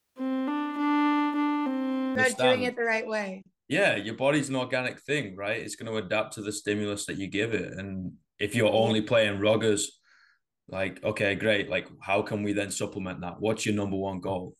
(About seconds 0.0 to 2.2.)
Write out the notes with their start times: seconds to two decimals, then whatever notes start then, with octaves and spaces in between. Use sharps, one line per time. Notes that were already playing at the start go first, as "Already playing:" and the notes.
0.18 C4
0.47 D4
0.77 D4
1.36 D4
1.66 C4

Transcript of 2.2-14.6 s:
You're understand. doing it the right way. yeah, your body's an organic thing, right? It's going to adapt to the stimulus that you give it. And if you're only playing ruggers, like, okay, great. Like, how can we then supplement that? What's your number one goal?